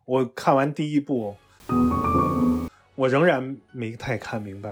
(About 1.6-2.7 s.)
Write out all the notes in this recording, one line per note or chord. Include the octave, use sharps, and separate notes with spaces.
E2 B2 D#6
F1 C#6
D6
F2 D3 F3 C#6
E2